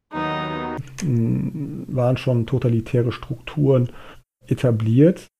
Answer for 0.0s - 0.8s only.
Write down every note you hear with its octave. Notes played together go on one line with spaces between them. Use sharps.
D#2 D#3 F#3 B3 D#4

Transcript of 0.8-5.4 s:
waren schon totalitäre Strukturen etabliert.